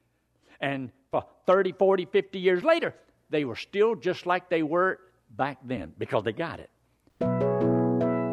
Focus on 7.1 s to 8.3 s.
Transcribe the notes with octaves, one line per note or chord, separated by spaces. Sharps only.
B2 F#3 B3 B4 E5
G#4 C#5
B2 F#3 B3 E4 G#4
B2 B3 B4 E5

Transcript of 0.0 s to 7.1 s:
And for 30, 40, 50 years later, they were still just like they were back then because they got it.